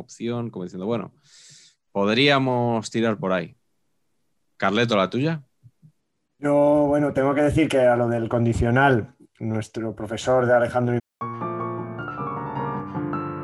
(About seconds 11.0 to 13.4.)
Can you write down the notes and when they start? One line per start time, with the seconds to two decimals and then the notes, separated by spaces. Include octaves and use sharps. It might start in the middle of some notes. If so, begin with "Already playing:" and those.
11.21 A#2 C#6
11.41 F3 A3 D6
11.59 A#2 C#6
11.79 F3 A3
11.98 D2 F6
12.08 E6
12.18 C#3 G3 A#3 D6
12.27 C#6
12.36 D2 A#5
12.46 A5
12.55 C#3 G3 A#3 A#5
12.65 D6
12.75 G2
12.95 D3 F3
13.13 G2 E6